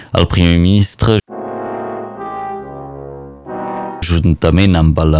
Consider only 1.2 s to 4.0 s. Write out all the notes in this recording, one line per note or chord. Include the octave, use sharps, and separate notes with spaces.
A2 C#3 G#3 A#3 C4 F#4
A1 G#3 G4
C#2
B2 E3 G3 C4 D#4 F#4